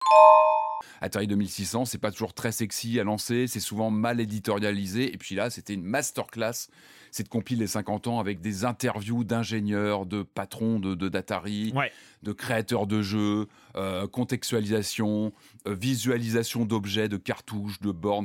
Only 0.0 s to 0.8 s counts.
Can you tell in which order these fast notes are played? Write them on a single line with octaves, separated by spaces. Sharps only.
C6 A5 D#5 A#5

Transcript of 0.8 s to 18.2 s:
Atari 2600. C'est pas toujours très sexy à lancer. C'est souvent mal éditorialisé. Et puis là, c'était une masterclass. Cette compile des 50 ans avec des interviews d'ingénieurs, de patrons de, de d'Atari, Ouais. de créateurs de jeux, euh, contextualisation, euh, visualisation d'objets, de cartouches, de bornes.